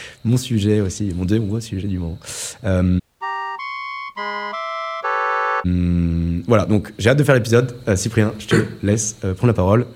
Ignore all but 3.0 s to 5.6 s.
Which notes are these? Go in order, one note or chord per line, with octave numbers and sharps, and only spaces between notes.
G4 A#5
C6 C#6
G#3 B5 C6
E5 C6 D6
G4 A4 B4 C#5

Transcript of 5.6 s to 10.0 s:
voilà, donc j'ai hâte de faire l'épisode. Cyprien, je te laisse prendre la parole.